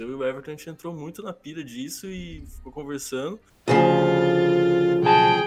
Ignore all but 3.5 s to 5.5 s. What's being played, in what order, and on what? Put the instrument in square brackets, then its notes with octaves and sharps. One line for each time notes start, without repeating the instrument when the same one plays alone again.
[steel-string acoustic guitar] D2 C#3 F3 [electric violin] F4 A6
[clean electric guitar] B1 A5 [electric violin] G#4 G5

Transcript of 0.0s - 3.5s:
eu e o Everton a gente entrou muito na pira disso e ficou conversando.